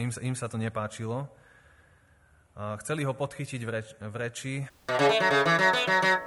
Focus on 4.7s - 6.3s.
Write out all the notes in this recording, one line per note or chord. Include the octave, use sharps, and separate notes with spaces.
B2
C#3
A3
F#3
C#3
E3
F#3
B3
F#3
F#3